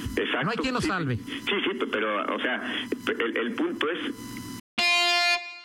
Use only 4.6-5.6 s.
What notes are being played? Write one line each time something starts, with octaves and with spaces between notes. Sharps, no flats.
F4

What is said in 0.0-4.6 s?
Exacto. No hay quien nos sí, salve. Sí, sí, pero, o sea, el, el punto es